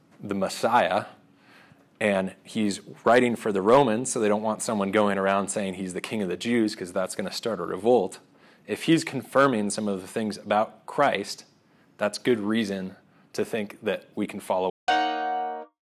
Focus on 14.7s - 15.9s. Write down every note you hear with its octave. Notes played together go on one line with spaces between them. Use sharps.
A#3 D#4 C#5 F#5